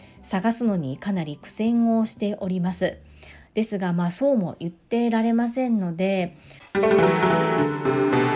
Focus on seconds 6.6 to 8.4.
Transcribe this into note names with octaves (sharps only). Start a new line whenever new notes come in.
G3
A3
G3
E3
F#3
F#3
E3
D3
C3
B2